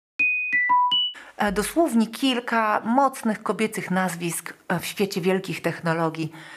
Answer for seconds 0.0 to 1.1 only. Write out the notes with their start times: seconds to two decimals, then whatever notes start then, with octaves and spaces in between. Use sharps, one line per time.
0.19 D#7
0.53 B6
0.69 B5
0.92 F#7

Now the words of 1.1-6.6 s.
E, dosłownie kilka mocnych kobiecych nazwisk e, w świecie wielkich technologii,